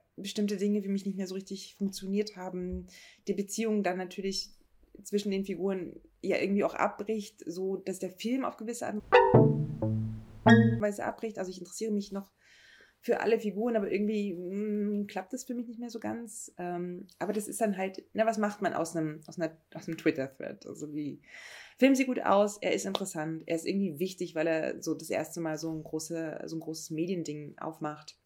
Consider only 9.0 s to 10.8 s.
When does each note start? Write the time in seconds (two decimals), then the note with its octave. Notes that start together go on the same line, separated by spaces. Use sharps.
9.13 G4 A4 B4 A5 A#5
9.34 B2 D3 D#3 A3
9.82 A2
10.46 A#2 A3 A#3 G#6 A#6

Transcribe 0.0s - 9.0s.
bestimmte Dinge für mich nicht mehr so richtig funktioniert haben. Die Beziehung dann natürlich zwischen den Figuren ja irgendwie auch abbricht, so dass der Film auf gewisse Art und